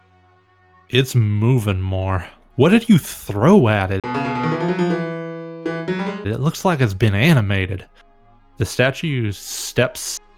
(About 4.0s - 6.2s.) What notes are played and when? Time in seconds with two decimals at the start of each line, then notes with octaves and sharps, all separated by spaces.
4.04 B2
4.14 C#3
4.25 B2
4.35 B2
4.43 D#3
4.52 E3
4.60 F3
4.68 F#3
4.79 F3
4.90 E3
5.66 E3
5.88 F#3
5.99 G3
6.06 G#3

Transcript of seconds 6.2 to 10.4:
It looks like it's been animated. The statue steps